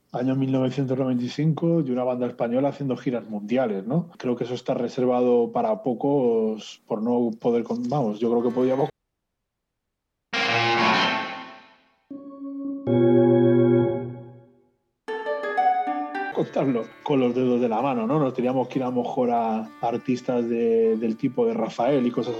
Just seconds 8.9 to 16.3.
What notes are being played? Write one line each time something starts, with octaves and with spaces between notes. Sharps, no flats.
A#3 C4
A#2
F#2 A2
A3 C4
C#4
B2 B3 F4 G4 C#5 G#5
A4
D5
G#4
F#5
D4
G4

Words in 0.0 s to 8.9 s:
Año 1995 y una banda española haciendo giras mundiales, ¿no? Creo que eso está reservado para pocos por no poder, vamos, yo creo que podíamos